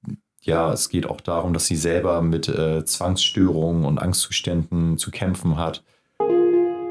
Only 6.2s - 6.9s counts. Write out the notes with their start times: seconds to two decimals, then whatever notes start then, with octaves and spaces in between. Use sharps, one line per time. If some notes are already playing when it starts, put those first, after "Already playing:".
Already playing: A#3 G#4
6.30 F4
6.53 F4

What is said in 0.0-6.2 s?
ja, es geht auch darum, dass sie selber mit äh, Zwangsstörungen und Angstzuständen zu kämpfen hat.